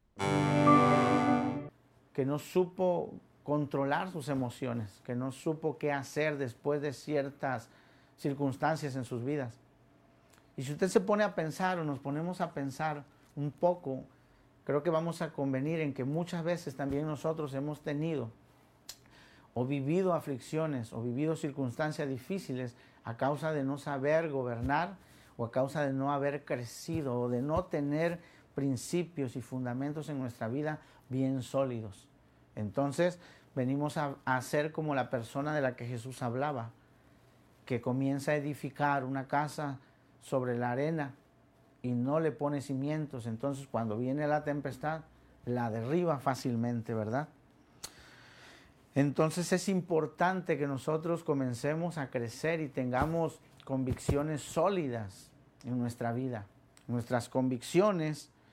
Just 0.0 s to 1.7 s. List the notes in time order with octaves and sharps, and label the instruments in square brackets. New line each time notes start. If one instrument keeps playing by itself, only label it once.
[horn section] G2 [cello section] B2 D3 D4
[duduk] B3 [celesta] D6